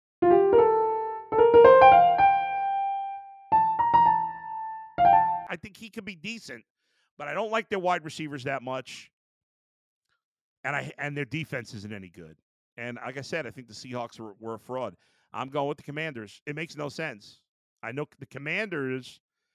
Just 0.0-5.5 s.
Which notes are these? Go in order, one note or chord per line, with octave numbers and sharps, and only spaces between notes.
F4
G4
A#4
A4
A4
A#4
A#4
C5
G5
F5
G5
A5
A#5
A#5
A5
F5
G5
A5